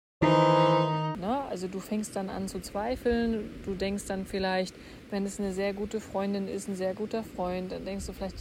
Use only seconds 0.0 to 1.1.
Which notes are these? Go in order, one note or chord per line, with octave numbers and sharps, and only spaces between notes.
D#3 E3 D#4 C5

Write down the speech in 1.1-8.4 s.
Ne? Also du fängst dann an zu zweifeln, du denkst dann vielleicht, wenn es eine sehr gute Freundin ist, ein sehr guter Freund, dann denkst du vielleicht,